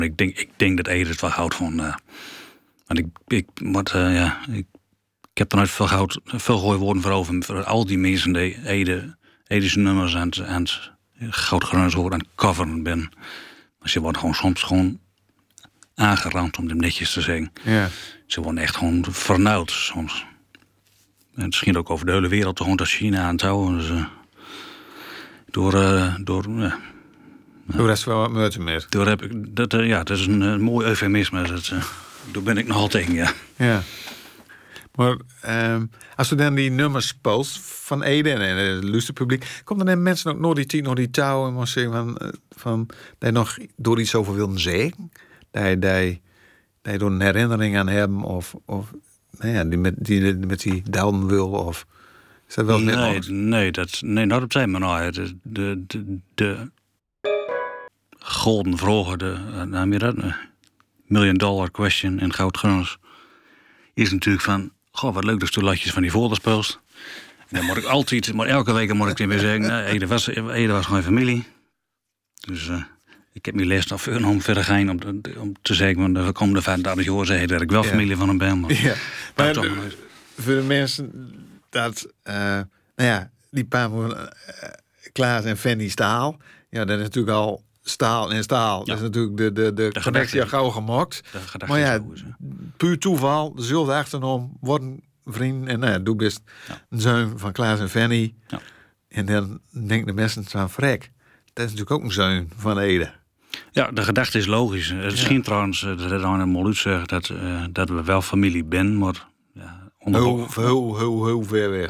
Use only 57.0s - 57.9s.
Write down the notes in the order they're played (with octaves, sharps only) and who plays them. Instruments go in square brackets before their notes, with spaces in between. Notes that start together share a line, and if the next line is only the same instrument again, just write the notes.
[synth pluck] G#4 D5 D#5
[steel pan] B4 C#5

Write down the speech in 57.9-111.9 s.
golden vragen, de, eh, heb je dat? Million dollar question in Goudgrons, is natuurlijk van, goh, wat leuk dat je latjes van die post. En dan moet ik altijd, maar elke week moet ik weer zeggen, nee, Ede was, Ede was gewoon familie. Dus eh, ik heb mijn les veel om verder gaan om, te- om te zeggen, want de komende 35 jaar zeggen dat ik wel Ja. familie van hem ben. Maar, Ja, maar maar toch voor de mensen dat, eh, nou ja, die paar van eh, Klaas en Fanny Staal, ja, dat is natuurlijk al staal en staal. Dat is natuurlijk de, de, de, connectie al gauw gemaakt. Maar ja, hè. puur toeval, dezelfde achternaam, worden vrienden. En nou ja, doe best een zoon van Klaas en Fanny. Ja. En dan denken de mensen van Frek, dat is natuurlijk ook een zoon van Ede. Ja, de gedachte is logisch. Het schijnt trouwens, eh, dat een Moluut zegt, dat, eh, dat we wel familie ben, maar ja, Heel, heel, heel, heel ver weg.